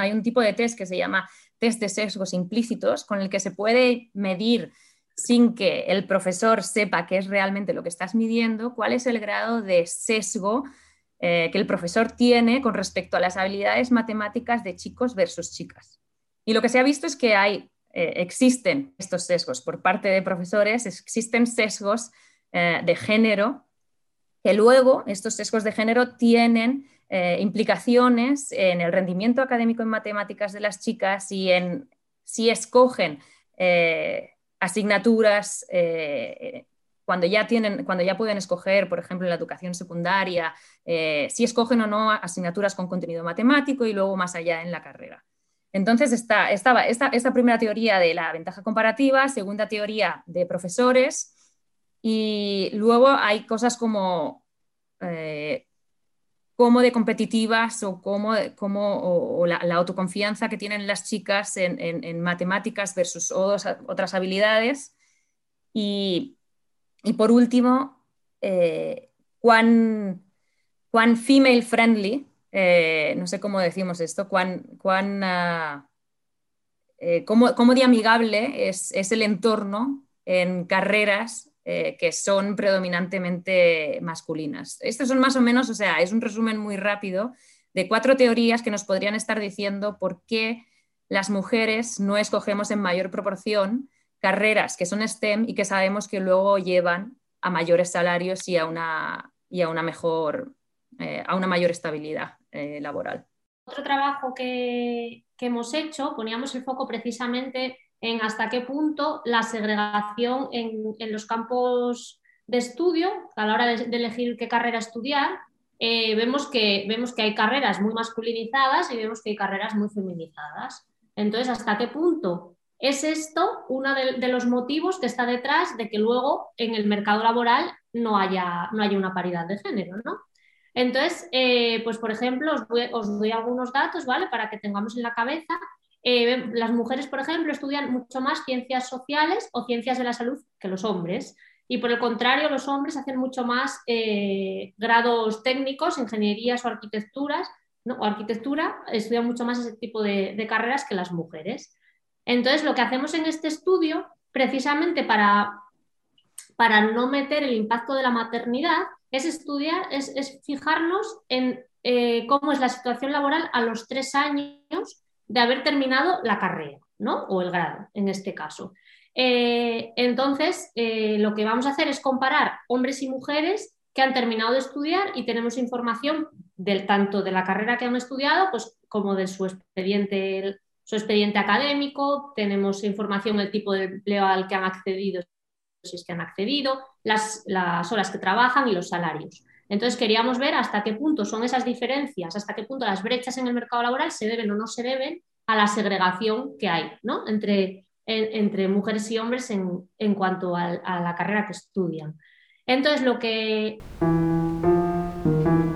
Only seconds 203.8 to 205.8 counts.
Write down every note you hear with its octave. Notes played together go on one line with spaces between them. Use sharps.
E3
F3
D#3
E3